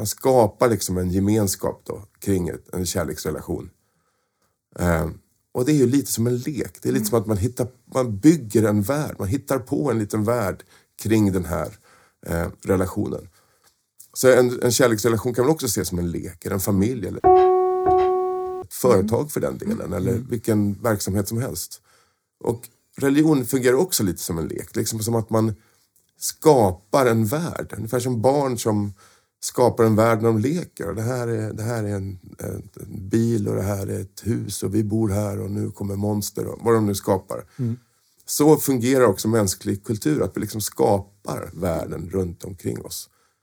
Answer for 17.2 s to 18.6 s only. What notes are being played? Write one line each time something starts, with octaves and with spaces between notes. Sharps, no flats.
F#4
F#4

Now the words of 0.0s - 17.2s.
Man- skapar liksom en gemenskap då, kring ett, en kärleksrelation. Eh, och det är ju lite som en lek. Det är lite som att man, hittar, man bygger en värld. Man hittar på en liten värld kring den här eh, relationen. Så en, en kärleksrelation kan man också se som en lek, eller en familj eller